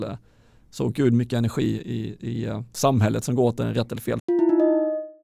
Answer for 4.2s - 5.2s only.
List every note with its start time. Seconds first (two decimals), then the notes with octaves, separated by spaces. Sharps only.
4.28 F4
4.39 E4
4.49 D#4
4.60 D#5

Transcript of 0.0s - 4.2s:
Eh, så gud mycket energi i, i eh, samhället som går åt en rätt eller fel